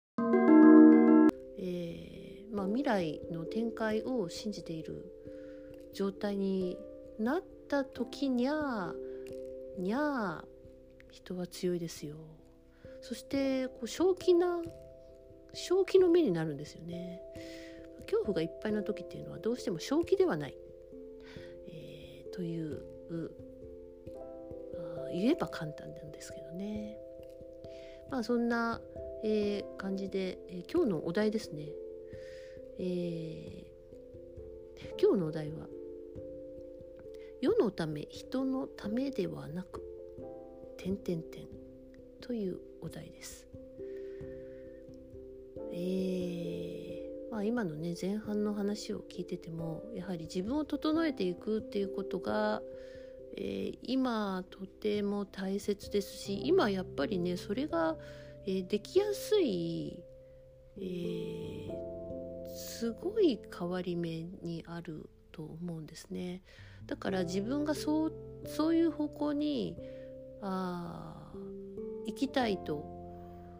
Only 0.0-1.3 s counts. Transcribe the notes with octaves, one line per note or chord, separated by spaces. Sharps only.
A#3
F#4
D#4
A#3
A#3
F#4
D#4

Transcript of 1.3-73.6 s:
えー、まあ、未来の展開を信じている状態になった時にゃにゃ人は強いですよ。そしてこう正気な正気の目になるんですよね。恐怖がいっぱいの時っていうのはどうしても正気ではない、えー、という言えば簡単なんですけどね。まあそんなえー、感じで、えー、今日のお題ですね、えー、今日のお題は「世のため人のためではなく」点点点というお題です。えー、まあ、今のね前半の話を聞いててもやはり自分を整えていくっていうことが、えー、今とても大切ですし今やっぱりねそれが、えー、できやすい、え、すごい変わり目にあると思うんですね。だから自分がそうそういう方向にあ行きたいと、